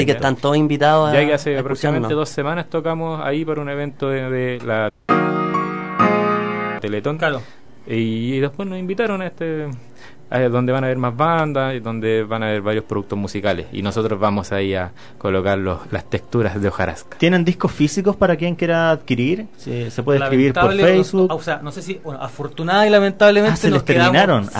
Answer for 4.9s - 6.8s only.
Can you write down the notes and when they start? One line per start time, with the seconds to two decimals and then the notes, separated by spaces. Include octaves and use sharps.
5.09 D#3 F#3 A#3 D#6
5.54 C#6
5.99 A#2 F3 G#3 D#6